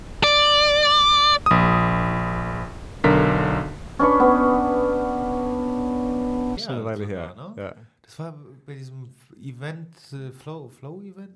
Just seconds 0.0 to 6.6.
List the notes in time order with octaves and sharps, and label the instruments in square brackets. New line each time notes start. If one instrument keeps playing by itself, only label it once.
[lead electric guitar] D5
[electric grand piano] A#1 D#6
B1 D3 A#4 B6
[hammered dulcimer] C#4 D4 B4 C#6
B3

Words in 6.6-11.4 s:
schon eine Weile her. Ne? Ja. Das war bei diesem Event, äh, Flow, Flow Event?